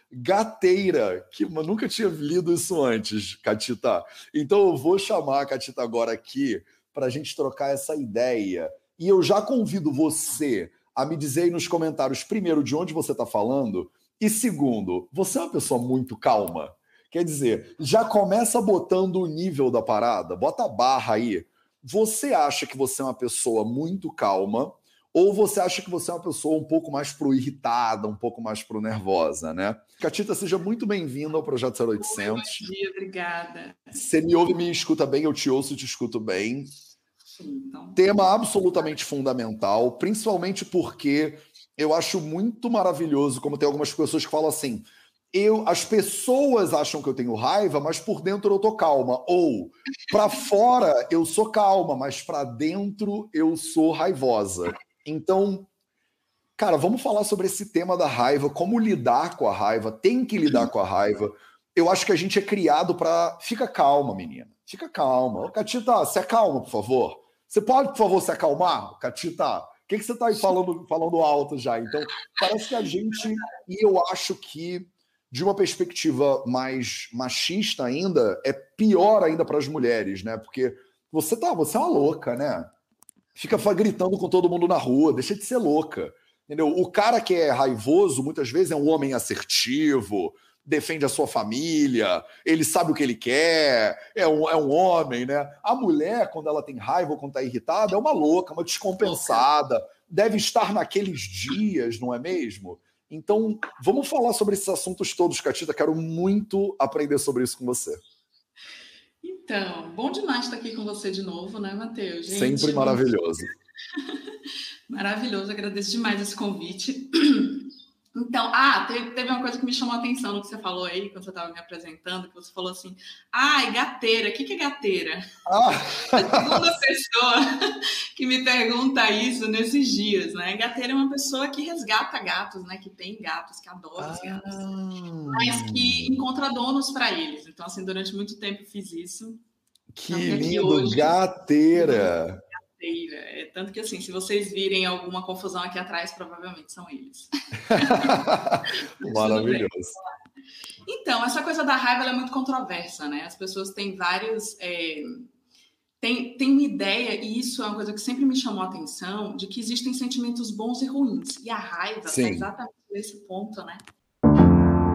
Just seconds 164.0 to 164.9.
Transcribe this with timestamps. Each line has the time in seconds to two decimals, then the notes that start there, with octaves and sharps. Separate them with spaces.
164.23 D2 D3
164.38 F2 F3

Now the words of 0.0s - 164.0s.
Gateira, que eu nunca tinha lido isso antes, Catita. Então eu vou chamar a Catita agora aqui para a gente trocar essa ideia e eu já convido você a me dizer aí nos comentários, primeiro, de onde você está falando, e segundo, você é uma pessoa muito calma. Quer dizer, já começa botando o nível da parada, bota a barra aí. Você acha que você é uma pessoa muito calma, ou você acha que você é uma pessoa um pouco mais pro irritada, um pouco mais pro nervosa, né? Catita, seja muito bem-vinda ao Projeto 0800. Bom dia, obrigada. Você me ouve, me escuta bem, eu te ouço e te escuto bem. Então... Tema absolutamente fundamental, principalmente porque eu acho muito maravilhoso como tem algumas pessoas que falam assim: eu, as pessoas acham que eu tenho raiva, mas por dentro eu tô calma. Ou para fora eu sou calma, mas para dentro eu sou raivosa. Então, cara, vamos falar sobre esse tema da raiva, como lidar com a raiva, tem que lidar com a raiva. Eu acho que a gente é criado para fica calma, menina. Fica calma. Catita, você é calma, por favor. Você pode, por favor, se acalmar, Catita? O que, que você está falando, falando alto já? Então, parece que a gente, e eu acho que, de uma perspectiva mais machista ainda, é pior ainda para as mulheres, né? Porque você tá, você é uma louca, né? Fica gritando com todo mundo na rua, deixa de ser louca. Entendeu? O cara que é raivoso, muitas vezes, é um homem assertivo, defende a sua família, ele sabe o que ele quer, é um, é um homem, né? A mulher, quando ela tem raiva ou quando está irritada, é uma louca, uma descompensada, deve estar naqueles dias, não é mesmo? Então, vamos falar sobre esses assuntos todos, Catita. Quero muito aprender sobre isso com você. Então, bom demais estar aqui com você de novo, né, Matheus? Sempre maravilhoso. maravilhoso, agradeço demais esse convite. Então, ah, teve, teve, uma coisa que me chamou a atenção no que você falou aí, quando você estava me apresentando, que você falou assim, ai, gateira, o que, que é gateira? Ah. A segunda pessoa que me pergunta isso nesses dias, né? Gateira é uma pessoa que resgata gatos, né? Que tem gatos, que adora os gatos, ah. mas que encontra donos para eles. Então, assim, durante muito tempo fiz isso. Que então, lindo, hoje, gateira! É, tanto que, assim, se vocês virem alguma confusão aqui atrás, provavelmente são eles. Maravilhoso. Então, essa coisa da raiva é muito controversa, né? As pessoas têm vários. É, tem, tem uma ideia, e isso é uma coisa que sempre me chamou a atenção, de que existem sentimentos bons e ruins. E a raiva está exatamente nesse ponto, né?